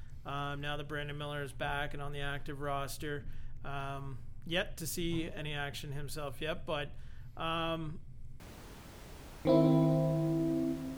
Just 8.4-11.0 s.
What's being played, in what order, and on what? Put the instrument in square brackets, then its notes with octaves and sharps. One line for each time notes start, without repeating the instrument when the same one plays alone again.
[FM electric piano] D#3 C4 E4